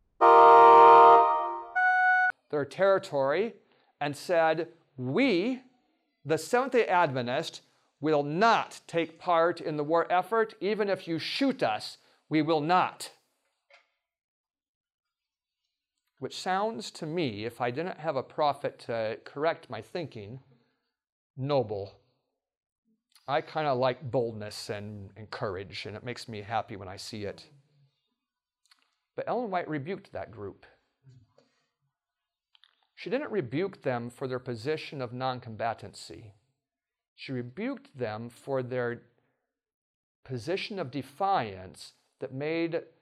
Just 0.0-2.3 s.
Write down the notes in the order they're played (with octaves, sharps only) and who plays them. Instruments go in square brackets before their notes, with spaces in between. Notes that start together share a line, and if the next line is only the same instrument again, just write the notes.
[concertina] F4 G4 A#4 D#5
F#5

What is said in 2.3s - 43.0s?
their territory and said, We, the Seventh day Adventist, will not take part in the war effort. Even if you shoot us, we will not which sounds to me, if I didn't have a prophet to correct my thinking, noble. I kind of like boldness and, and courage, and it makes me happy when I see it. But Ellen White rebuked that group. She didn't rebuke them for their position of non combatancy. She rebuked them for their position of defiance that made